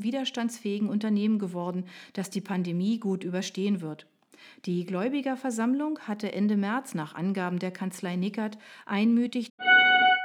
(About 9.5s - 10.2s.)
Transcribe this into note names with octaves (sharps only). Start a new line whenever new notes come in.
F#5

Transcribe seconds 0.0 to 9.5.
widerstandsfähigen Unternehmen geworden, das die Pandemie gut überstehen wird. Die Gläubigerversammlung hatte Ende März nach Angaben der Kanzlei Nickert einmütig